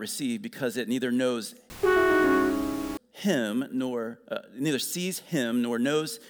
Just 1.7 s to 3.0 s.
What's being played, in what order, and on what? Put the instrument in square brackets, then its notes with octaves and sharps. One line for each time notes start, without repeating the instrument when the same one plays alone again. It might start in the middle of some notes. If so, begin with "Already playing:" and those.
[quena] F#4 [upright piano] G#4
[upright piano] E4
D#4
C#4